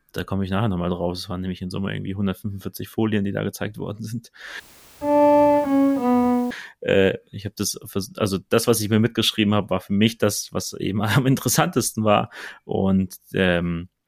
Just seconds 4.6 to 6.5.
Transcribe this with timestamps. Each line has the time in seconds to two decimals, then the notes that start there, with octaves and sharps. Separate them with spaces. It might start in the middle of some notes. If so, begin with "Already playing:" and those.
5.06 D4
5.68 C#4
6.00 B3